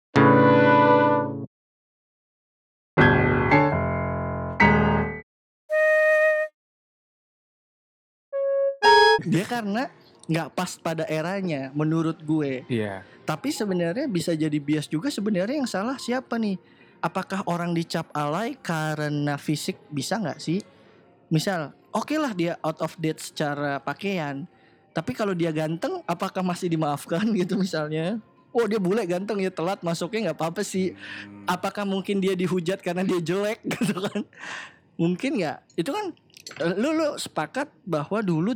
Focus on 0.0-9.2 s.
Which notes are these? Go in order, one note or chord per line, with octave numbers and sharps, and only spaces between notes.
A2 C#3 D4 B4
D1 G1 B2 A5 G6 G#6
D3 C#5 G#5 A5 C7 C#7
F1
D#1 G#3 A#5 B6 C#7
D#5
C#5
G#4 A4 C5 G#5 A#5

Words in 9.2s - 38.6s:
dia karena nggak pas pada eranya menurut gue. Iya. tapi sebenarnya bisa jadi bias juga sebenarnya yang salah siapa nih? Apakah orang dicap alay karena fisik? Bisa nggak sih? Misal oke lah dia out of date secara pakaian tapi kalau dia ganteng apakah masih dimaafkan gitu misalnya? Oh dia bule ganteng ya telat masuknya nggak apa-apa sih. Apakah mungkin dia dihujat karena dia jelek gitu kan? Mungkin nggak? Itu kan lu lu sepakat bahwa dulu